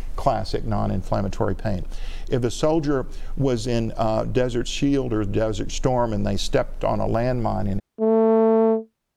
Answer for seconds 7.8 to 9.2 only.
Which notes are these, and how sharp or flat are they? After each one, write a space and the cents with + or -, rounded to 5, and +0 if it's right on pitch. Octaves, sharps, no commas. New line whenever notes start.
A3 +25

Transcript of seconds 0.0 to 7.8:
classic non inflammatory pain. If a soldier was in uh, Desert Shield or Desert Storm and they stepped on a landmine in